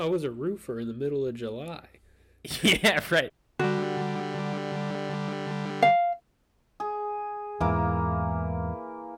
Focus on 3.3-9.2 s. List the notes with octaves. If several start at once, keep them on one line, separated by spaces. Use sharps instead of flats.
D3 G3 F#4
F5
G#4
E2 G#2 E3 A#3 D6